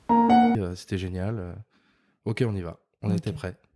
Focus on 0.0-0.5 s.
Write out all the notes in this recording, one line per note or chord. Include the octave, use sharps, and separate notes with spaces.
A#3 A#5
A#3 F#5